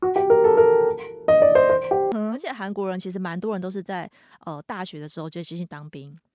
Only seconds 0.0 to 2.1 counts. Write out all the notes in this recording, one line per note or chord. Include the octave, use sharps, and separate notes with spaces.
F#4
G4
A#4
A4
A#4
D#5
D5
C5
C5
G4